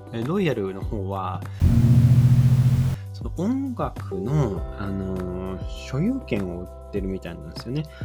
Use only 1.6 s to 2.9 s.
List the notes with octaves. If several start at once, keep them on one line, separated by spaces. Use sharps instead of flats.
F1 A#2